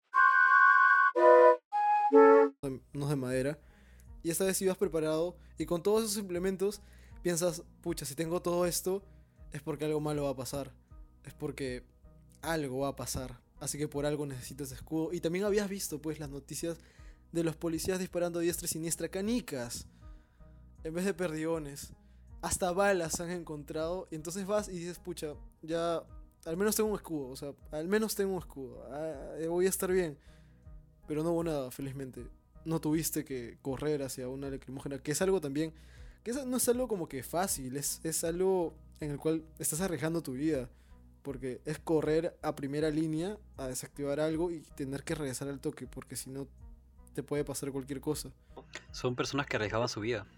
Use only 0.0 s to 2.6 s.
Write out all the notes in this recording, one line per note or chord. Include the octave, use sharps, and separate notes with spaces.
C6 C#6 F#6 G6
F4 B4 D5 D#5
G#5
C#4 A4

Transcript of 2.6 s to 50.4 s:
de, unos de madera. Y esta vez ibas preparado y con todos esos implementos piensas, pucha, si tengo todo esto es porque algo malo va a pasar. Es porque algo va a pasar. Así que por algo necesitas escudo. Y también habías visto pues las noticias de los policías disparando diestra y siniestra canicas. En vez de perdiones. Hasta balas han encontrado. Y entonces vas y dices, pucha, ya al menos tengo un escudo. O sea, al menos tengo un escudo. Ah, voy a estar bien. Pero no hubo nada, felizmente. No tuviste que correr hacia una lacrimógena. Que es algo también... Que no es algo como que fácil. Es, es algo en el cual estás arriesgando tu vida. Porque es correr a primera línea a desactivar algo y tener que regresar al toque, porque si no te puede pasar cualquier cosa. Son personas que arriesgaban su vida.